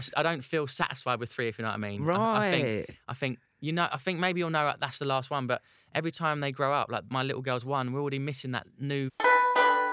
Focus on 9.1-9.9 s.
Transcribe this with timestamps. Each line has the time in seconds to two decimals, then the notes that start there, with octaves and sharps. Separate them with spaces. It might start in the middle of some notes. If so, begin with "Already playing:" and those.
9.20 A4
9.24 B4
9.55 D3 G3 B3 B4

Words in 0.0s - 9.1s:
I, I don't feel satisfied with three if you know what I mean. I, I think Right. I think you know I think maybe you'll know that that's the last one. But every time they grow up, like my little girl's one, we're already missing that new